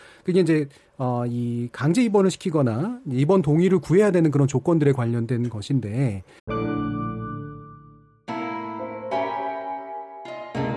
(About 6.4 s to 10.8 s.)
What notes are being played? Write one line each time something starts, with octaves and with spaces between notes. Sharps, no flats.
A#1 A2 D3 D6 F#6
A2 A#3 E4
C5
C#4 G4 A#4 E5 G#5 B5
F4 D#5
C#2 A2 G3 A#3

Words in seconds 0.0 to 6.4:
그게 이제 어, 이 강제 입원을 시키거나 입원 동의를 구해야 되는 그런 조건들에 관련된 것인데